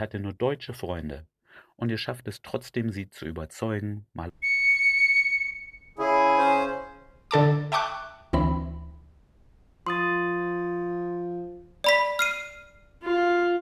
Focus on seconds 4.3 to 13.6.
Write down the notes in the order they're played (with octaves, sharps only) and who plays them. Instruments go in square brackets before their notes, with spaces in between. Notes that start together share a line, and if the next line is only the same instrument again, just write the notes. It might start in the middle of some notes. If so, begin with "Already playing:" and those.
[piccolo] C#7
[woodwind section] C#3 G#4 [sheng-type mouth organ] E4
[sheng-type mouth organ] C#4 C5
[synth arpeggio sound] D3 A4 A5 D6
E5 G5 A5 C#6 D6 F#6
D2 E3 C4 B5
[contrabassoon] F3 [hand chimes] C6 D#6 A6
[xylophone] D5 B5 B6
F6 C7 D#7
[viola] F4